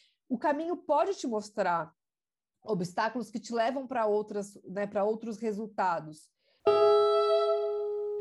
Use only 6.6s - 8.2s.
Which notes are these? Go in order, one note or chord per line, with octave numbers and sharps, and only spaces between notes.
G#4 E5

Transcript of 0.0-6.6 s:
O caminho pode te mostrar obstáculos que te levam para outras, né, para outros resultados.